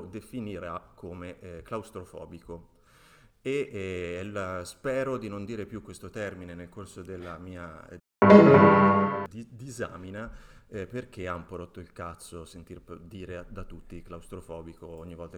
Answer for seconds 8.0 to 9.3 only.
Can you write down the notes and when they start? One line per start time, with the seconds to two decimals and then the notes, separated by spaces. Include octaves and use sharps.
8.22 G2
8.30 G#3
8.38 E3
8.46 C#3
8.54 G2